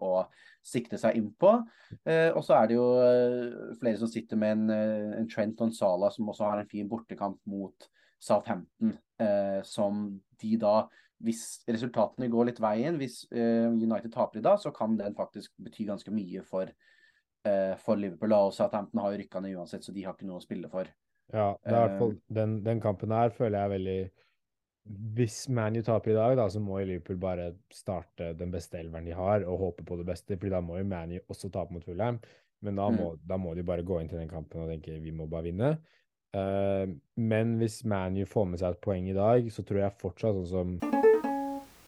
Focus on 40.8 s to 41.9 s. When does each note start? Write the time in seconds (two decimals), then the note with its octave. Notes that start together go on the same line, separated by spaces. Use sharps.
40.82 D4
40.93 C#4
41.03 A4
41.13 D#4
41.24 C#4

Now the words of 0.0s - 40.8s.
å sikte seg inn på. Uh, og så er det jo flere som sitter med en, en Trent og som også har en fin bortekamp mot Southampton, som de da hvis resultatene går litt veien, hvis uh, United taper i dag, så kan den faktisk bety ganske mye for, uh, for Liverpool. Og Southampton har jo rykka ned uansett, så de har ikke noe å spille for. Ja, det er i hvert fall Eh. den, den kampen her føler jeg er veldig Hvis ManU taper i dag, da, så må Liverpool bare starte den beste elveren de har, og håpe på det beste, fordi da må jo ManU også tape mot Fulham. Men da må, da må de bare gå inn til den kampen og tenke vi må bare vinne. Uh, men hvis ManU får med seg et poeng i dag, så tror jeg fortsatt sånn som